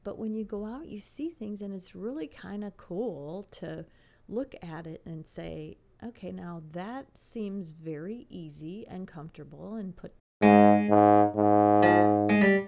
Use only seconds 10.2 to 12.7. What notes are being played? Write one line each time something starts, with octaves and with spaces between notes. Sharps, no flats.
G#2 G#3
G#2
G#2
F3
G#3
G3